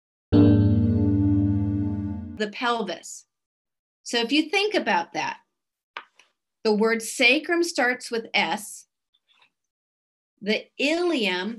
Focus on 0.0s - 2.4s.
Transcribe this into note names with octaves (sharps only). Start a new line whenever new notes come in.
F2 G#2 G#3 A#3 D4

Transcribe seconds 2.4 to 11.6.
the pelvis. So if you think about that, the word sacrum starts with S. The ilium,